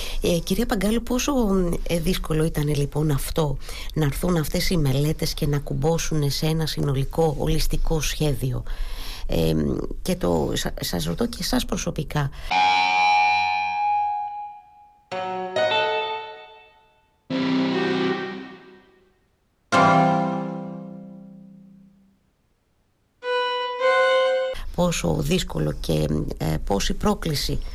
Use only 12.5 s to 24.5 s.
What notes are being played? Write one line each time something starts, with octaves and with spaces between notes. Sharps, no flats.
F#5 G#5
F#3
D#5 F#5
A4
E3 G3 C4
F#4 G4
E3 G3 C4 F4
B4
C5 F#5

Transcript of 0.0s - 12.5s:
Ε, κυρία Παγκάλου, πόσο ε, δύσκολο ήταν λοιπόν αυτό να έρθουν αυτές οι μελέτες και να κουμπώσουν σε ένα συνολικό, ολιστικό σχέδιο; Ε, και το, σας ρωτώ και εσάς προσωπικά